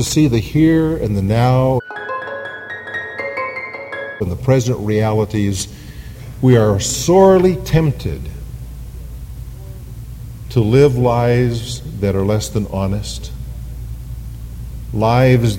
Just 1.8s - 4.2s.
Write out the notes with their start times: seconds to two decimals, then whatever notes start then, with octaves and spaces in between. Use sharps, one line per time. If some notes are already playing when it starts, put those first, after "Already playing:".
Already playing: F#6
1.90 G#4
1.96 G#6
2.09 C5
2.22 G#6
2.27 C#5
2.45 G#6
2.70 A#6
2.87 G#6
2.94 A#6
3.18 C#5 C7
3.37 C5 C#7
3.56 C7
3.74 C#5 C7
3.92 C#5 G#6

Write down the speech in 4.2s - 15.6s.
and the present realities, we are sorely tempted to live lives that are less than honest lives